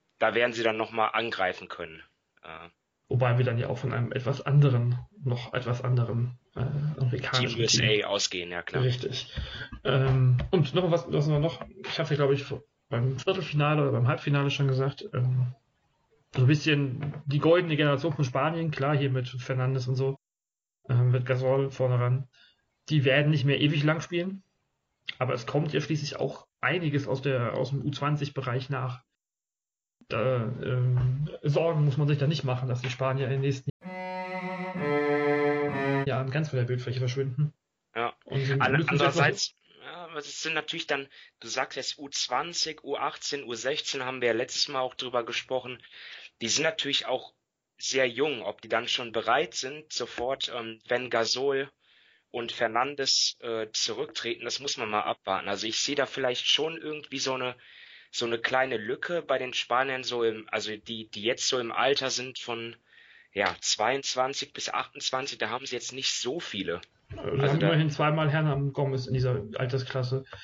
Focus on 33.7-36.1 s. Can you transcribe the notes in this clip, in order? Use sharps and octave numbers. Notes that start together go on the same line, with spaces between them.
F#3
D3
C#3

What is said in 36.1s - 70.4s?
Jahren ganz von der Bildfläche verschwinden. Ja. Und andererseits, ja, es sind natürlich dann, du sagst jetzt U20, U18, U16 haben wir ja letztes Mal auch drüber gesprochen. Die sind natürlich auch sehr jung, ob die dann schon bereit sind, sofort, ähm, wenn Gasol und Fernandes äh, zurücktreten, das muss man mal abwarten. Also ich sehe da vielleicht schon irgendwie so eine so eine kleine Lücke bei den Spaniern so im, also die, die jetzt so im Alter sind von ja 22 bis 28, da haben sie jetzt nicht so viele. Wir also haben immerhin zweimal Herrn Gomez in dieser Altersklasse.